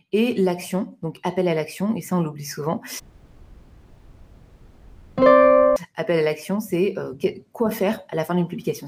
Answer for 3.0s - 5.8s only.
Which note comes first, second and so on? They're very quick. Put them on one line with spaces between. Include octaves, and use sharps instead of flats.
C4 C5 D5